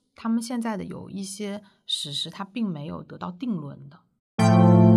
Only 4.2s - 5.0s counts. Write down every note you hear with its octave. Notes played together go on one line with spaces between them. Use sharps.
A2 F3 A3 G5